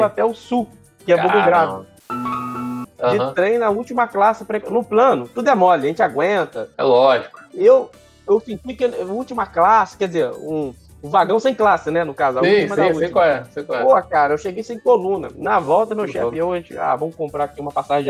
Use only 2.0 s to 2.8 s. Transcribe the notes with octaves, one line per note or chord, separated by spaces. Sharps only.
B2 E6
C#6
D#6
B2 E6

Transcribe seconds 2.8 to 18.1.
Uhum. De trem na última classe, no plano, tudo é mole, a gente aguenta. É lógico. Eu, eu senti que última classe, quer dizer, um, o vagão sem classe, né? No caso. Sim, sim, sei qual é, sei qual é. Pô, cara, eu cheguei sem coluna. Na volta, meu chefe e eu, a gente, ah, vamos comprar aqui uma passagem de